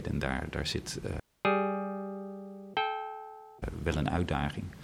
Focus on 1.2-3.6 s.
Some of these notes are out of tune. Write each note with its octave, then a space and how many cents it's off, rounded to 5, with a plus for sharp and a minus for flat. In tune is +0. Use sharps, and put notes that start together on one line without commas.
G3 +0 G#4 +0
A4 -30 G5 +0